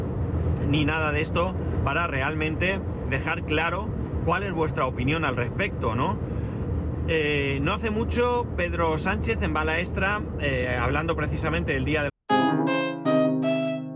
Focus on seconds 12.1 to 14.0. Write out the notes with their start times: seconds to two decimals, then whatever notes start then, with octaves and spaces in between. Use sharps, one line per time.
12.30 G#2 C3 G#4
12.39 C#3 E3
12.48 C3 D#3
12.58 C#3 E3
12.68 C5
13.05 C3 D#3 D#5
13.25 C3 D#3
13.43 E5